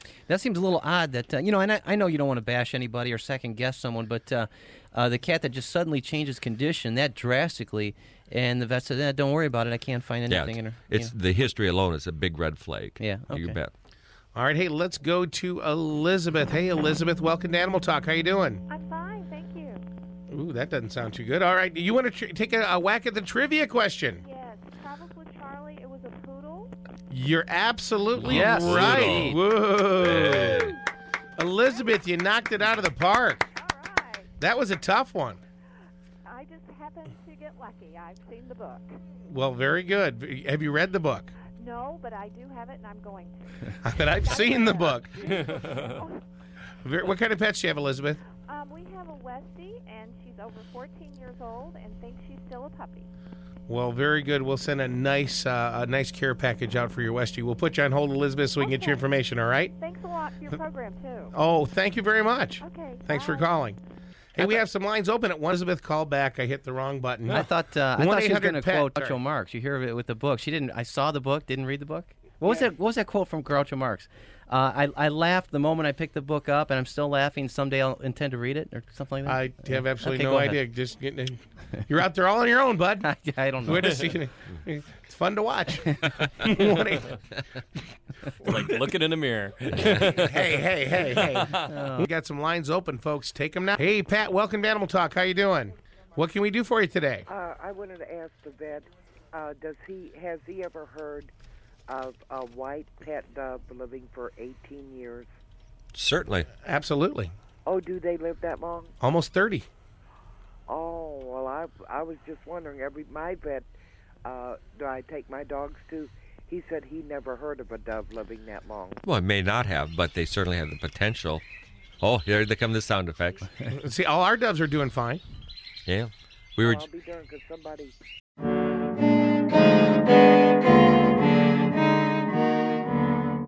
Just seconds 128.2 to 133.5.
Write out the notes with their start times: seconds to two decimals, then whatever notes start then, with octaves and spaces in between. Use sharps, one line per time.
128.38 D#2 D3 F#3
128.94 A#2 G#3 D4
129.50 D2 D3 F3 G#3 D#4
130.05 D#3 G#3 B3 D4
130.61 D#2 D3 G#3 B3 F4
131.16 D3 F#3 A#3 D4 G#4
131.72 D3 G#3 D#4
132.28 D#3 A#3 D#4 F#4 A#4
132.83 D#2 D3 F#3 B3